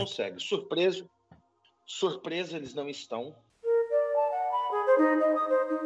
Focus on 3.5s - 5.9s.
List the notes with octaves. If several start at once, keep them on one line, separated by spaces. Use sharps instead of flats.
A#4
D5
A5
F#5
B5
G#4
C5
D#4
D#5
D#6
C5
D#4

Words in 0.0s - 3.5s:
consegue. Surpreso. Surpresa, eles não estão